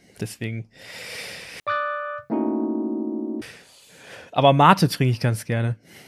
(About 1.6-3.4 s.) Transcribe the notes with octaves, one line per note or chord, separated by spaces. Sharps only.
D5 D6 D#6 F#6 A6
A3 A#3 C#4 D#4 E4 F#4